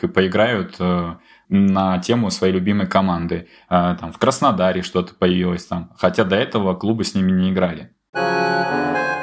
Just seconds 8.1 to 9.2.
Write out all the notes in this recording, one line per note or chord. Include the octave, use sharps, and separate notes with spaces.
C#3 F3 F#3 G#5 F#6
E2 D3
C5 G#5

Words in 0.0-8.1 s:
и поиграют а, на тему своей любимой команды. Там в Краснодаре что-то появилось там, хотя до этого клубы с ними не играли.